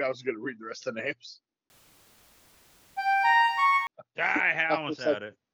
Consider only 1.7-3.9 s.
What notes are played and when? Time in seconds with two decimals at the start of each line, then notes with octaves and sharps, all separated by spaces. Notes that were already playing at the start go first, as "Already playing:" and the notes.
2.98 G5
3.24 A#5
3.58 C#6